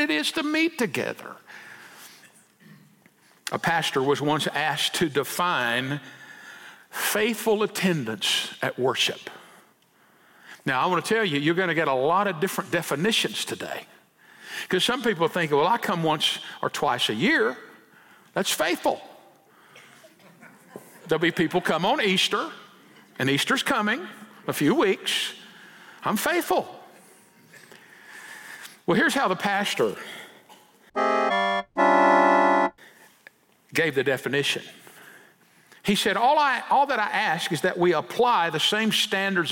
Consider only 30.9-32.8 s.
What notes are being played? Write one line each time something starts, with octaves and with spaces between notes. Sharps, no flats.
A3 C4 G4 G#4 D#5
G3 D5 F5 C#6
G3 C#4 D4 F4 E5